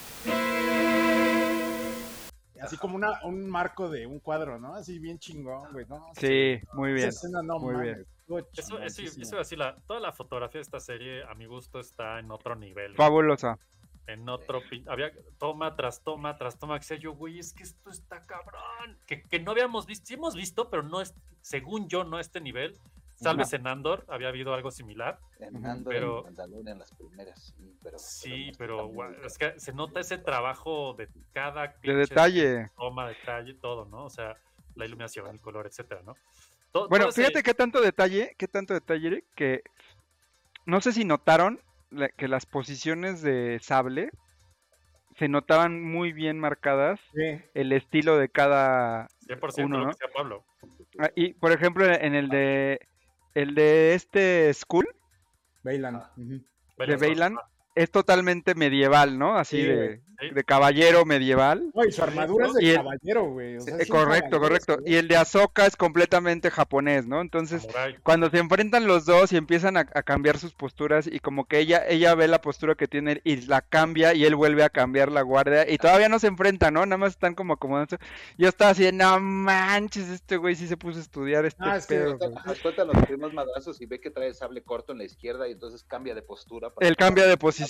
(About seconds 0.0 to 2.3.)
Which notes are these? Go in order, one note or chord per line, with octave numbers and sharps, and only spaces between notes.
A#3 E4 B4 C5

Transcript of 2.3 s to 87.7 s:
Así como una, un marco de un cuadro, ¿no? Así bien chingón, güey, ¿no? Sí, muy bien. Esa escena, no muy mames, bien. Eso, eso, eso iba a decir, la- toda la fotografía de esta serie, a mi gusto, está en otro nivel. Fabulosa. En otro. Había toma tras toma tras toma. Que decía yo, güey, es que esto está cabrón. Que, que no habíamos visto. Sí hemos visto, pero no es. Según yo, no a este nivel. Salves en Andor, había habido algo similar. En Andor, pero, en Mandalorian, las primeras, sí, pero... Sí, pero es que se nota ese trabajo de cada De detalle. toma, detalle, todo, ¿no? O sea, la iluminación, el color, etcétera, ¿no? Bueno, todo ese- fíjate qué tanto detalle, qué tanto detalle, que no sé si notaron que las posiciones de sable se notaban muy bien marcadas Sí. el estilo de cada 100% uno, lo ¿no? que decía Pablo. Ah, Y por ejemplo en el de el de este Skull. Bailan. de Bailan es totalmente medieval, ¿no? Así Sí, de, caballero medieval. No, y su armadura es de el- caballero, güey. o sea, Eh, correcto, correcto. Y el de Ahsoka es completamente japonés, ¿no? Entonces, cuando se enfrentan los dos y empiezan a, a cambiar sus posturas y como que ella ella ve la postura que tiene y la cambia y él vuelve a cambiar la guardia y todavía no se enfrentan, ¿no? Nada más están como acomodándose. Yo estaba así de, no manches, este güey sí se puso a estudiar este Ah, es que pedo. güey". nos cuentan los primeros madrazos y ve que trae el sable corto en la izquierda y entonces cambia de postura. para- Él cambia de